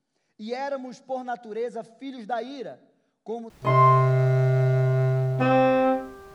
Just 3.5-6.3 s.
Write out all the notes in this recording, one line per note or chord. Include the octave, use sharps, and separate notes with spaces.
C3 D#5 C6
C4 G4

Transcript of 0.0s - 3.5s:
e éramos por natureza filhos da ira, como